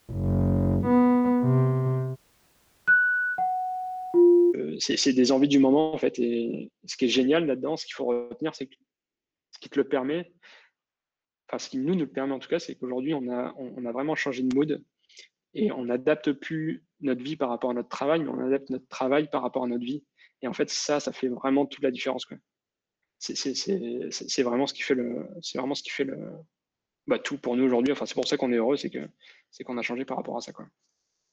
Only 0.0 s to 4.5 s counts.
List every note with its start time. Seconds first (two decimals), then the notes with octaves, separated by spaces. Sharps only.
0.12 F#1
0.87 B3
1.43 C3
2.88 F#6
3.38 F#5
4.14 F4